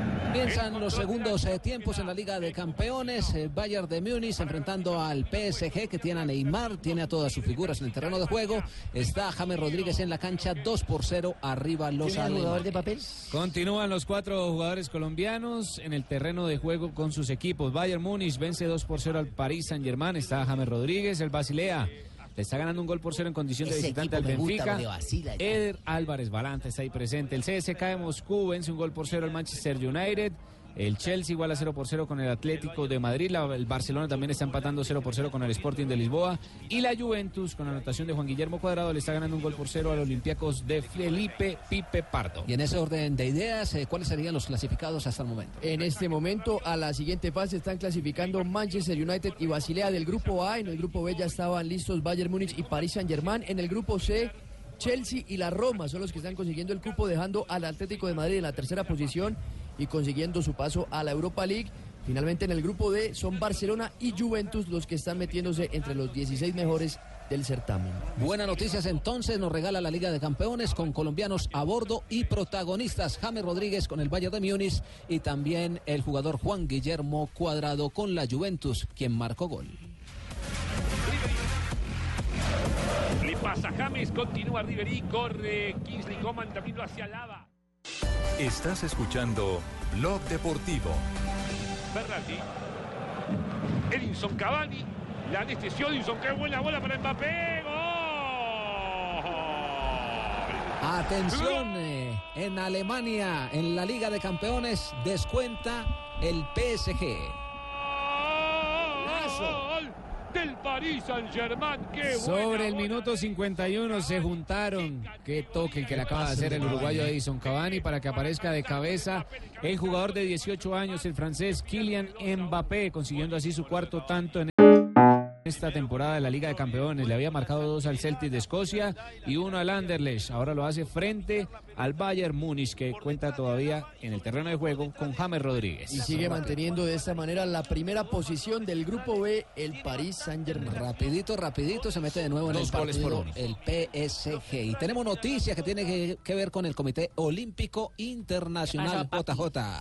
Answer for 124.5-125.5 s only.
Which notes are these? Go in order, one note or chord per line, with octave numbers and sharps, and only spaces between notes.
G#3 D4
B2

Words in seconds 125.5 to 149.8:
esta temporada de la Liga de Campeones. Le había marcado dos al Celtic de Escocia y uno al Anderlecht. Ahora lo hace frente al Bayern Múnich, que cuenta todavía en el terreno de juego con James Rodríguez. Y sigue manteniendo de esta manera la primera posición del grupo B, el Paris Saint-Germain. Rapidito, rapidito, se mete de nuevo en Dos el goles por partido el PSG. Y tenemos noticias que tiene que, que ver con el Comité Olímpico Internacional, JJ.